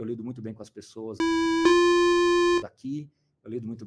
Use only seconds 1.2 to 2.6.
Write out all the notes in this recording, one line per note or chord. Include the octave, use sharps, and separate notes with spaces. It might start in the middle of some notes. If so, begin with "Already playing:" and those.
Already playing: E4
F4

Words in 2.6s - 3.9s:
aqui, eu lido muito